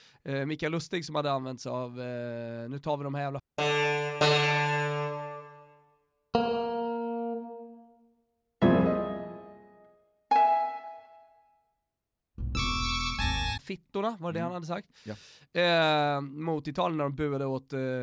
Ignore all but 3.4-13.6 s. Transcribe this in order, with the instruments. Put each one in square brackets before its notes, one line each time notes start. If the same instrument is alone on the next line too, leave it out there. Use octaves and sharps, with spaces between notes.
[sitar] D3
D3
[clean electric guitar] A#3
[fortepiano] C2 F2 A#2 [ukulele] G#4 E5
[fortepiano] D#5
[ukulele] E5 G#5
[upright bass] B1 G#2
[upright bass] E1 [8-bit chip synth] C#6 D6 E6
[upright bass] G#1 D#2 [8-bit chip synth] G#5 A5 A#6